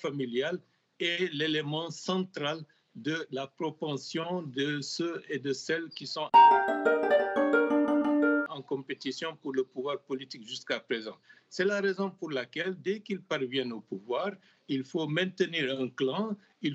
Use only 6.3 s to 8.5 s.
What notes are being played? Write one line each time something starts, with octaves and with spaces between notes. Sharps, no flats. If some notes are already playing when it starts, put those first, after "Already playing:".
G4 A#5
G4 F5
D4 E5
A#4 D#5
G4
D5
G4
D4 C#5
A#4
D4
D4
D4
A#4